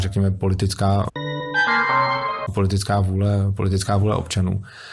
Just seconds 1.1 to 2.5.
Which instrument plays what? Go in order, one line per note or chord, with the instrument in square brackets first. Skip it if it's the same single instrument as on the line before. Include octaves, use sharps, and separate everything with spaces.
[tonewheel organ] D3 B4 A#6
[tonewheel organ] G#5 A5 B5 [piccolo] G6
[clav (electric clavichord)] A#3 [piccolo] C6
[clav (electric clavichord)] C3 [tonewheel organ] C#5
[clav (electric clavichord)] A4
[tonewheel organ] D#5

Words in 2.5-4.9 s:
politická, vůle, politická vůle občanů.